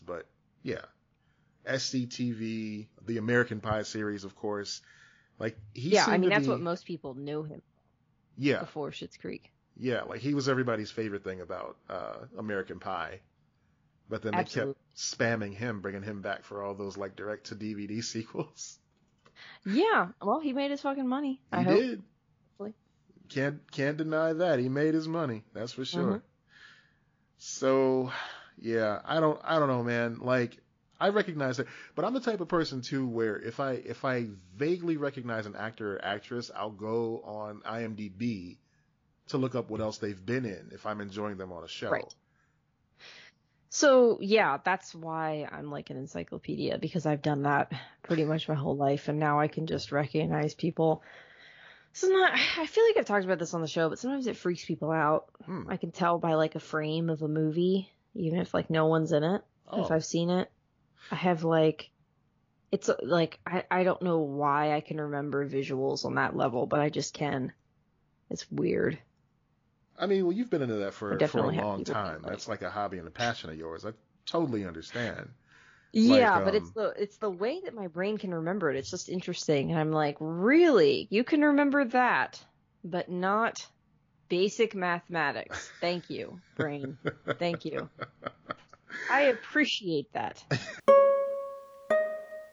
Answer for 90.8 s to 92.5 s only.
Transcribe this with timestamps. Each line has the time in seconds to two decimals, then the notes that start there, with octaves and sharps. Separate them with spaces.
90.88 C#5
91.90 D#5